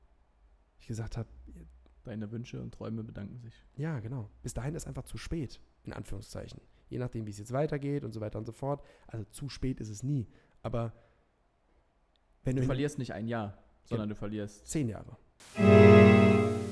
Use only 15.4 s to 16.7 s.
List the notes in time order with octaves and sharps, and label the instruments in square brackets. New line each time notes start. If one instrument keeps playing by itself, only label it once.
[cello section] G2 A#2 G3 G#4 E5